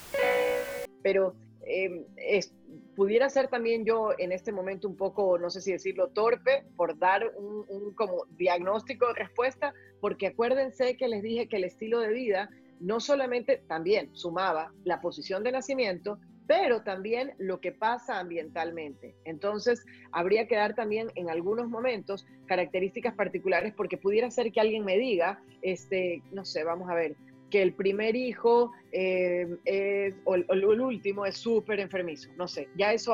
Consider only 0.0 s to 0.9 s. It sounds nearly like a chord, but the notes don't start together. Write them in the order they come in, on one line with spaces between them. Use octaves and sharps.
C#5 B4 F#5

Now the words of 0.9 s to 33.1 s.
pero em, pudiera ser también yo en este momento un poco, no sé si decirlo, torpe por dar un, un como diagnóstico de respuesta, porque acuérdense que les dije que el estilo de vida no solamente también sumaba la posición de nacimiento, pero también lo que pasa ambientalmente. Entonces, habría que dar también en algunos momentos características particulares porque pudiera ser que alguien me diga, este, no sé, vamos a ver, que el primer hijo eh, o, el, último es súper enfermizo, no sé, ya eso